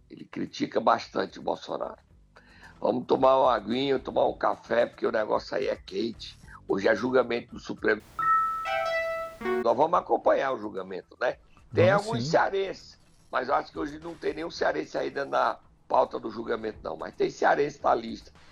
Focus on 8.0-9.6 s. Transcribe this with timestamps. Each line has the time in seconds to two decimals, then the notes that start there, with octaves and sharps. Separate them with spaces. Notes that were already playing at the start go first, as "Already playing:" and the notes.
8.19 E6 A#6
8.65 E5 F#5 G5
8.86 E5
9.41 A#3 F#4